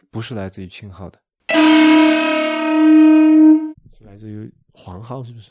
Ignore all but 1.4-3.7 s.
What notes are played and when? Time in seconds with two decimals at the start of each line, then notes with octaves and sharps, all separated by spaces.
1.50 D#4 E5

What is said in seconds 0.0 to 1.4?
不是来自于青蒿的，